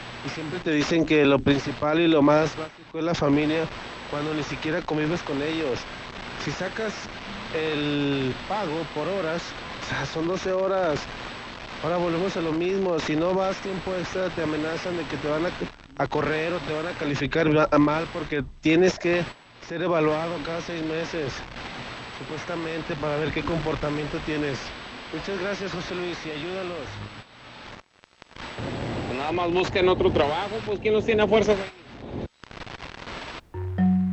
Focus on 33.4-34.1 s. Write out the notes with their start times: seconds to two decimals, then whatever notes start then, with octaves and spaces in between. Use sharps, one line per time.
33.54 F#2
33.78 F#3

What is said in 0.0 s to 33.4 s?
y siempre te dicen que lo principal y lo más básico es la familia cuando ni siquiera convives con ellos. Si sacas el pago por horas, son 12 horas. Ahora volvemos a lo mismo. Si no vas tiempo extra, te amenazan de que te van a, a correr o te van a calificar ma- mal porque tienes que ser evaluado cada seis meses, supuestamente, para ver qué comportamiento tienes. Muchas gracias, José Luis, y ayúdalos. Pues nada más busquen otro trabajo, pues ¿quién los tiene a